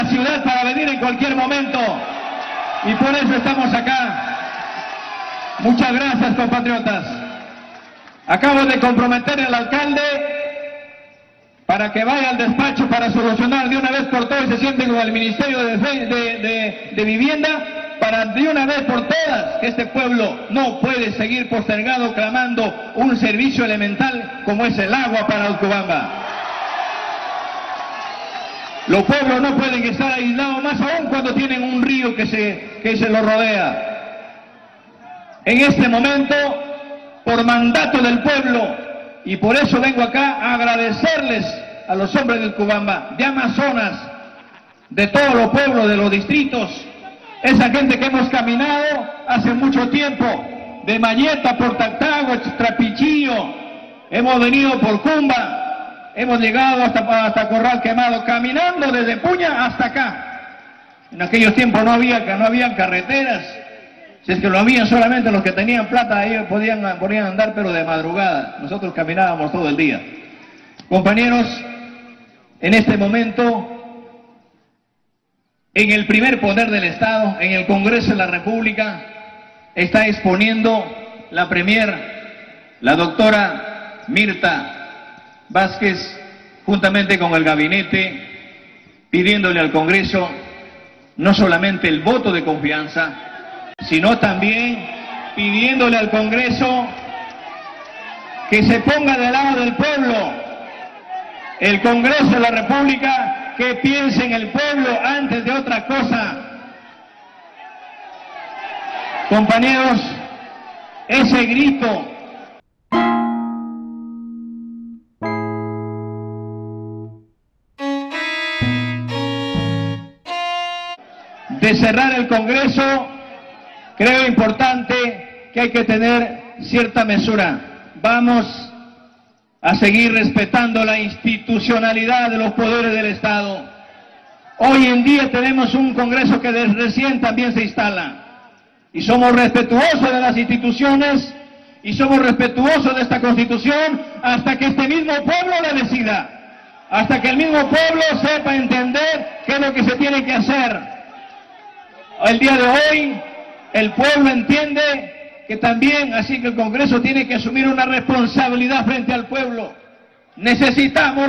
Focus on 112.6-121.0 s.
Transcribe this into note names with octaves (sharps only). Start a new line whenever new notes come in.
A#3 D#4 F4 E5 G#5 C6
A2 E4 G#4 C7
C#4
D#4 E4
A#2 B3
C#4 A#4
A2 E3 G3
F4